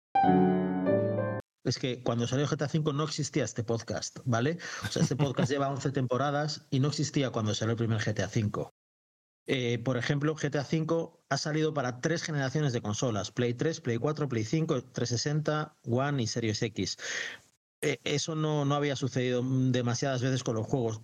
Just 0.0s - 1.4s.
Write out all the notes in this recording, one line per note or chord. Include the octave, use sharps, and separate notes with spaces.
G5
F#2 D3 F#3 F#5
A2 G3 D5
C5